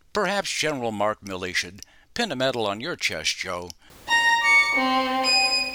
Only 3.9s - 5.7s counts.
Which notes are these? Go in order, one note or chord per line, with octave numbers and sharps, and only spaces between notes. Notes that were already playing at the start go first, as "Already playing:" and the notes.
A#5 A#6
D6 C#7
C4
D#7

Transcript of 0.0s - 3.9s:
Perhaps General Mark Milley should pin a medal on your chest, Joe,